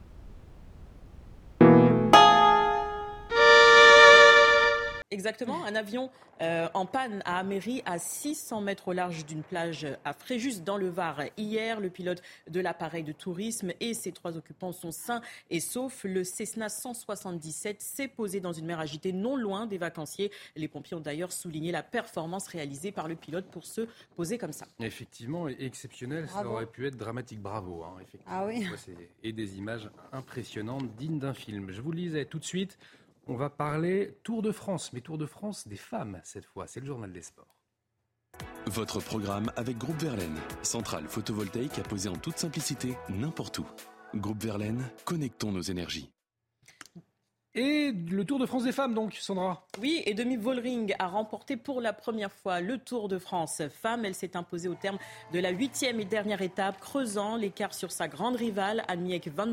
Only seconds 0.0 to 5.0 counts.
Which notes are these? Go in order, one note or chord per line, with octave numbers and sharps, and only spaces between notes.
B2 E3 A#3
A3
G#4 F5 A5
A#4 D5